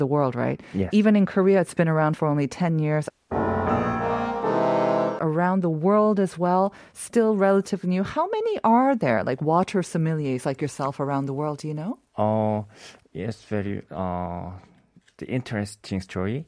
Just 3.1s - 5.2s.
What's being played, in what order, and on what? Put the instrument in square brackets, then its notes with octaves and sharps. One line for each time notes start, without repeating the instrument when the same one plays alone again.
[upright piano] F#1 C2 [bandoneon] D3 C4 [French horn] A3
[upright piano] A#1 E6 [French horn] B2 [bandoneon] G#4
[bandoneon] G#3 C4 [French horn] A#3
[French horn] C3 [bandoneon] E3 G#3 D#4 [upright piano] A4